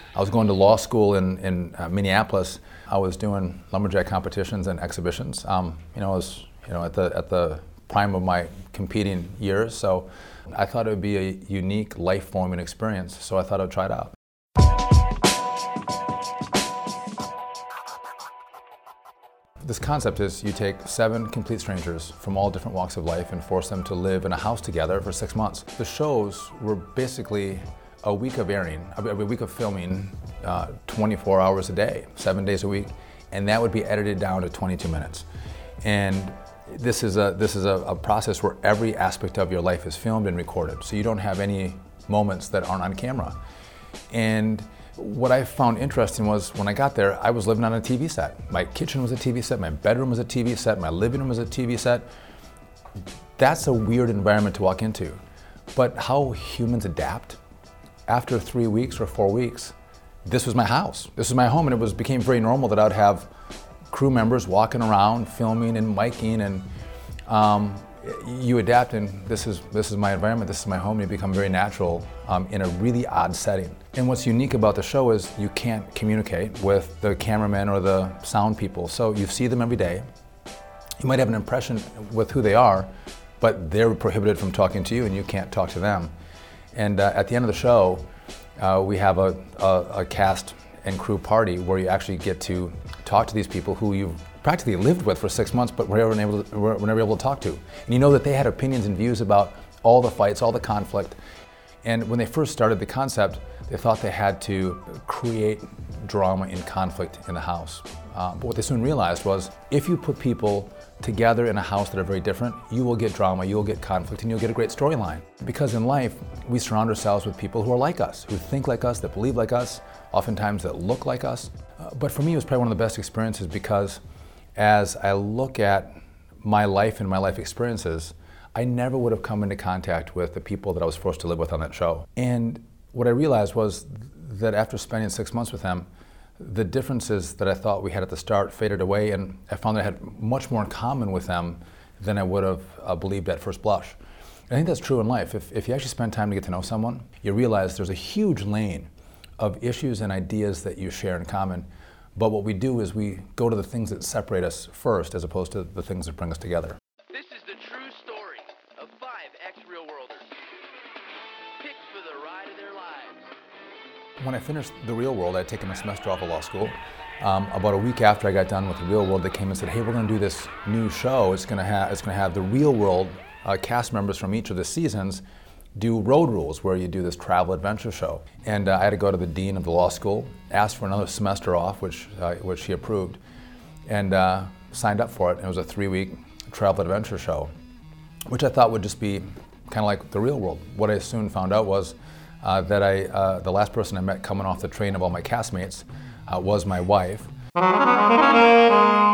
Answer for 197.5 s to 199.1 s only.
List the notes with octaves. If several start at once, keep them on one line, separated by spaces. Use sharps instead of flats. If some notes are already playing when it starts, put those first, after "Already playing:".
F3
F#3
G#3
C#4
B3
G#3
A#3
D#4
C#4
A#3
G#3